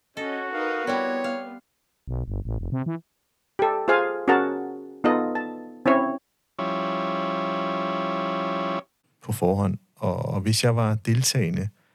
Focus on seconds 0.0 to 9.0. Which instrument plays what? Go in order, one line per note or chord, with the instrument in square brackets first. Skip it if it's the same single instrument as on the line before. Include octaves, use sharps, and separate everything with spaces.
[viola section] C#4 [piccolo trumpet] F#4 [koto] A4 [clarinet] D#5
[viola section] D#4 A#4 B4 [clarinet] F5
[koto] G3 C4 E4 [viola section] B3 [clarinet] C#5
[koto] F5
[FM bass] B1
G1
A1
F1
C3
E3
[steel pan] G4 A4
F4 G#4 C5 F5 G#5
C#4 F#4 G#4 A#4 F#5 A5
B3 D#4 F4 A4 D#5
A5
C4 C#4 E4 C#5
[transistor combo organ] F3 G3 C#4 E4 C#5